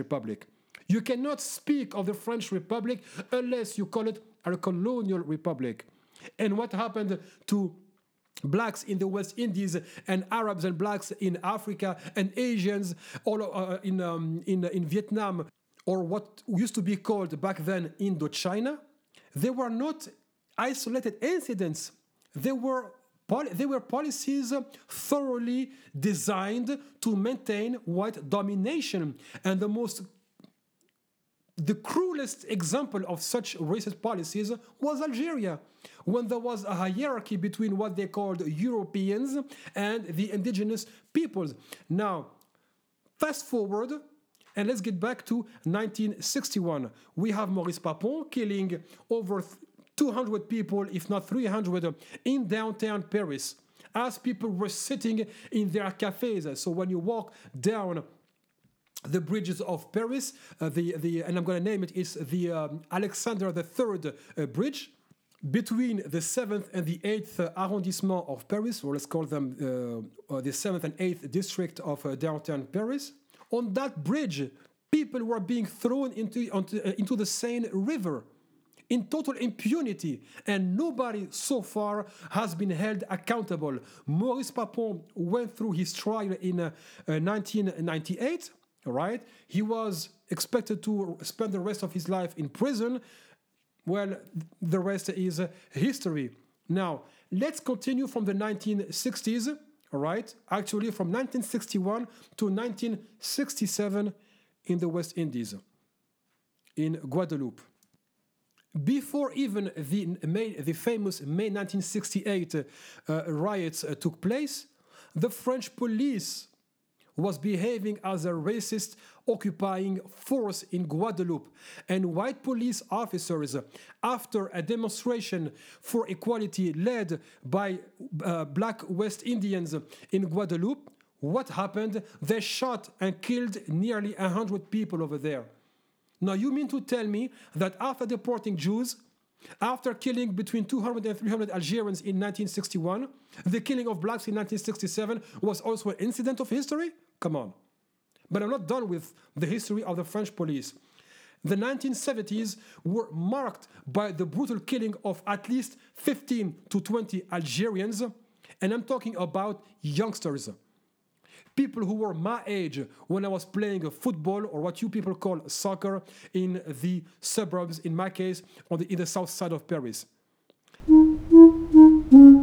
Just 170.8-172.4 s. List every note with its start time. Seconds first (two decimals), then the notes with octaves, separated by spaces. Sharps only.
170.89 D#4
171.31 E4
171.73 D#4
172.11 C4
172.16 C#4